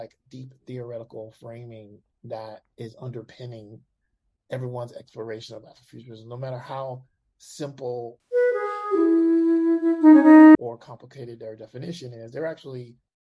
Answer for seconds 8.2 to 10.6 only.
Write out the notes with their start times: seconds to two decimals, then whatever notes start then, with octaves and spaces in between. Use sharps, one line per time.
8.32 B4
8.54 G#4
8.91 G4
8.96 E4
9.80 E4
10.02 D#4
10.12 C#4
10.22 D#4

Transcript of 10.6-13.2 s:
or complicated their definition is. They're actually